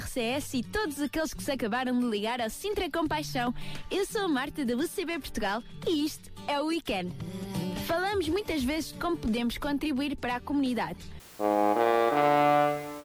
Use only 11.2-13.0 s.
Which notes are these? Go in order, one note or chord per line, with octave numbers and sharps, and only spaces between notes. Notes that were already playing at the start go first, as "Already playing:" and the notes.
G#2
A#2
D3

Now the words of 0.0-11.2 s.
RCS e todos aqueles que se acabaram de ligar ao Sintra Compaixão. Eu sou a Marta da UCB Portugal e isto é o Weekend. Falamos muitas vezes de como podemos contribuir para a comunidade,